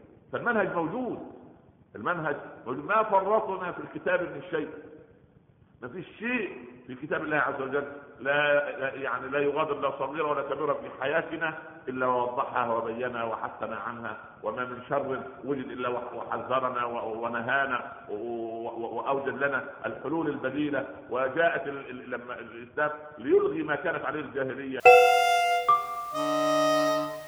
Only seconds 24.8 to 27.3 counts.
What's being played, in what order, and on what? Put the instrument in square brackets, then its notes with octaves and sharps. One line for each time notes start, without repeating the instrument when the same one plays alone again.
[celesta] B4 F#5 E7 [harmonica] F5
[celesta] D6
[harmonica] D3 D#5